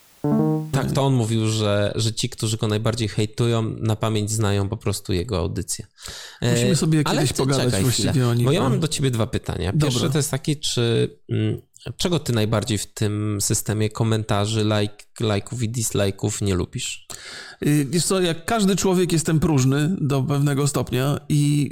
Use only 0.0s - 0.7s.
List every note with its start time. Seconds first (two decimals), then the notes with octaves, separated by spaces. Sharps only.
0.24 D3
0.32 A3
0.39 D#3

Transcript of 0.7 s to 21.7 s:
Tak, to on mówił, że, że ci, którzy go najbardziej hejtują, na pamięć znają po prostu jego audycję. E, Musimy sobie kiedyś pogadać właściwie chwilę, o nim. Bo ja mam do ciebie dwa pytania. Pierwsze Dobra. to jest takie, czy mm, czego ty najbardziej w tym systemie komentarzy, like, lajków i dislajków nie lubisz? Y, Wiesz co, jak każdy człowiek jestem próżny do pewnego stopnia i,